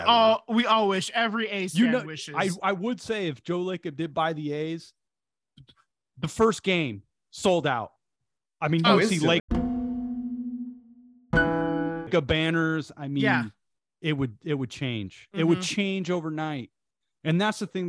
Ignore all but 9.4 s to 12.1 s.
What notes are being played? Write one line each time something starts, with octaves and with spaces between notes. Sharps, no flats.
A#3 B3
E3 C#4 D4 F#6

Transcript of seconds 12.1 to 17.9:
Lacob banners. I mean, Yeah. it would it would change. It would Mhm. change overnight. And that's the thing